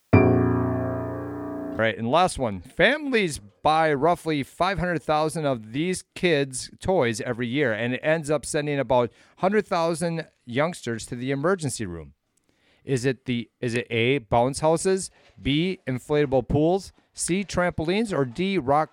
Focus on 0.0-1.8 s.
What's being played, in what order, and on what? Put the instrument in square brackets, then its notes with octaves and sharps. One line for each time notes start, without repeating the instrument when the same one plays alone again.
[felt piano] A#1 F2 F#4 D7